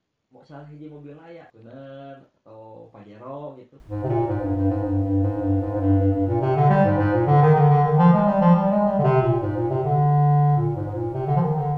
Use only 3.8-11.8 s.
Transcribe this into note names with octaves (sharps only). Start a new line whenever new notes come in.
G#2
C3
A#2
G#2
G2
G2
G#2
G2
G2
G#2
G2
G#2
G#2
G2
G2
G2
A#2
C3
D3
G3
G#2
G#2
A#2
D3
D#3
D3
D3
D#3
F3
G#3
G3
F3
G3
G#3
G3
D3
C3
A#2
G#2
A#2
C3
D3
A#2
G#2
G#2
A#2
C3
D3
F3
D#3
D3